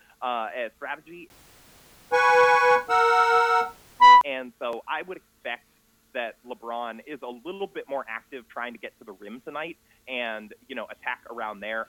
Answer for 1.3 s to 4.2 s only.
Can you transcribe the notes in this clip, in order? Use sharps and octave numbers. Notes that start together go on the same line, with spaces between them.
B4 G#5 C#6
A#4 F#5 E6
B3 B5